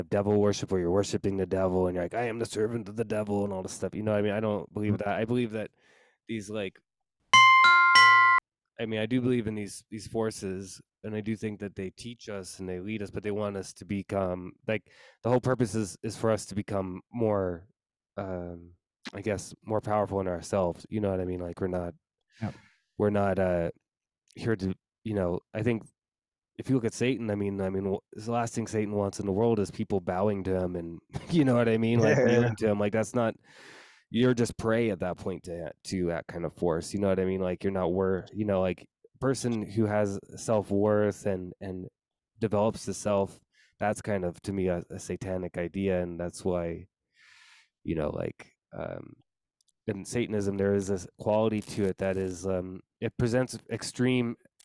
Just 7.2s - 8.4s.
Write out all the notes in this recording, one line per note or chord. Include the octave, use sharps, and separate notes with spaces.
C6 C7
F6
C6 B6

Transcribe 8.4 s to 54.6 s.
I mean, I do believe in these these forces, and I do think that they teach us and they lead us, but they want us to become like the whole purpose is is for us to become more, um, I guess, more powerful in ourselves. You know what I mean? Like we're not, Yep. we're not uh here to, you know. I think if you look at Satan, I mean, I mean, the last thing Satan wants in the world is people bowing to him, and you know what I mean, like Yeah. kneeling to him. Like that's not you're just prey at that point to to that kind of force. You know what I mean? Like you're not worth. you know, like person who has self worth and and develops the self. That's kind of to me a, a satanic idea, and that's why, you know, like um, in Satanism there is this quality to it that is um, it presents extreme